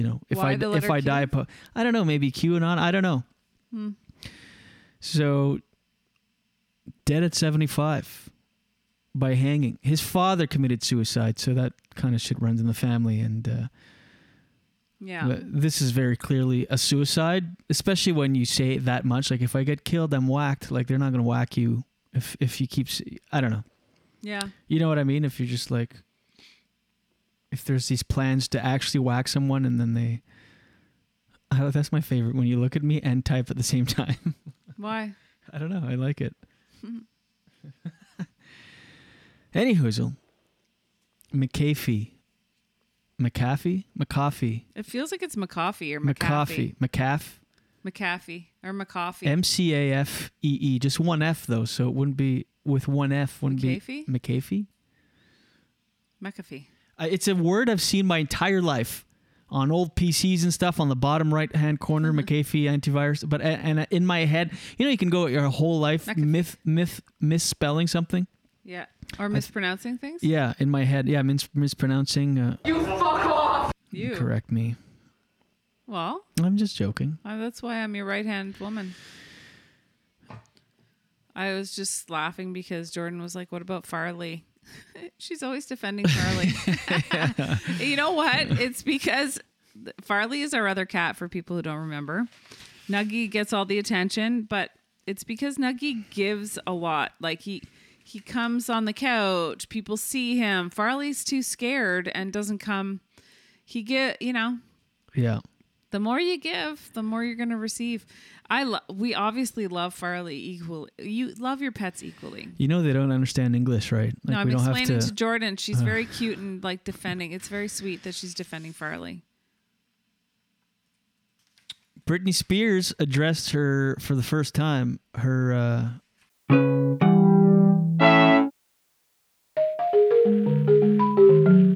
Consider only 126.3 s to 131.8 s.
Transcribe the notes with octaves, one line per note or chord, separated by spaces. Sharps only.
C#3 C#4 B4
E3 G3 F#5
A2 C#4 E5
D#5
F5
G#4
A#4
G#3
D3
G#4
G#3
B5
G4
D#3
F#3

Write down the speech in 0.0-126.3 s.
know, if Why I if I Q? die, po- I don't know, maybe QAnon, I don't know. Hmm. So, dead at 75 by hanging. His father committed suicide, so that kind of shit runs in the family. And uh, Yeah. this is very clearly a suicide, especially when you say it that much. Like, if I get killed, I'm whacked. Like, they're not going to whack you if, if you keep. I don't know. Yeah. You know what I mean? If you're just like. If there's these plans to actually whack someone and then they. Oh, that's my favorite when you look at me and type at the same time. Why? I don't know. I like it. Any hoozle. McAfee. McAfee? McAfee. It feels like it's McCoffee or McAfee. McAfee. McAf. McAfee or McCoffee. M C A F E E. Just one F though, so it wouldn't be with one F. Wouldn't McAfee? be McAfee. McAfee. Uh, It's a word I've seen my entire life on old PCs and stuff on the bottom right hand corner, McAfee antivirus. But and and in my head, you know, you can go your whole life myth myth misspelling something. Yeah. Or mispronouncing things? Yeah, in my head, yeah, mis- mispronouncing. Uh, You fuck off! You. Correct me. Well, I'm just joking. uh, that's why I'm your right hand woman. I was just laughing because Jordan was like, What about Farley? She's always defending Farley. you know what? It's because Farley is our other cat for people who don't remember. Nuggy gets all the attention, but it's because Nuggy gives a lot. Like he he comes on the couch, people see him. Farley's too scared and doesn't come. He get, you know, Yeah. the more you give, the more you're going to receive. I lo- we obviously love Farley equally. You love your pets equally. You know they don't understand English, right? Like no, I'm we don't explaining have to, to. Jordan. She's Ugh. very cute and like defending. It's very sweet that she's defending Farley. Britney Spears addressed her for the first time her uh,